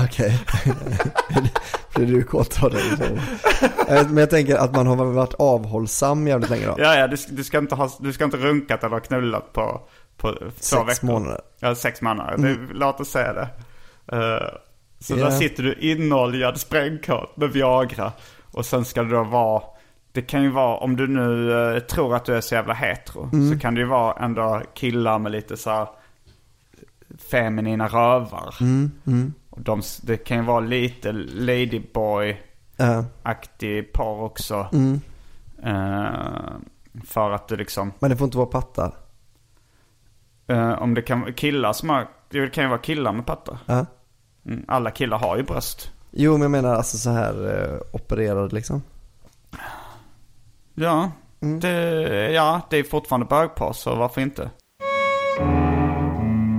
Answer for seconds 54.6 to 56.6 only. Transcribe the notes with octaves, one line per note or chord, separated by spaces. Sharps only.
C#5
E2 D3
A2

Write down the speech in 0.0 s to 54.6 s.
Ja, Okej. Blir du kåt av det? liksom? Men jag tänker att man har varit avhållsam jävligt länge då. Ja, ja, du, du, ska inte ha, du ska inte runkat eller knullat på, på två Sex veckor. månader. Ja, sex månader. Mm. Det, låt oss säga det. Eh, så Ja. där sitter du inoljad sprängkåt med Viagra. Och sen ska det då vara, det kan ju vara, om du nu eh, tror att du är så jävla hetero. Mm. Så kan det ju vara ändå killar med lite så här feminina rövar. Mm, mm. Och de, det kan ju vara lite ladyboy-aktig Ja. porr också. Mm. Eh, för att du liksom, Men det får inte vara pattar. Eh, om det kan vara killar som har, det kan ju vara killar med pattar. Ja. Mm, alla killar har ju bröst. Jo, men jag menar alltså så här eh, opererade liksom. Ja, Mm. det, ja, det är fortfarande bögporr så varför inte?